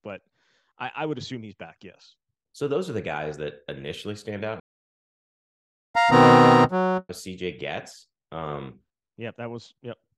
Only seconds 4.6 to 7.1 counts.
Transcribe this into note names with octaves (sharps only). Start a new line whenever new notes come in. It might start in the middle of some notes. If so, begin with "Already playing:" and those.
F5 A#5
B2 D#3 B3 C4 A#5
F#3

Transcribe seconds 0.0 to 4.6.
But I, I, would assume he's back. Yes. So those are the guys that initially stand out.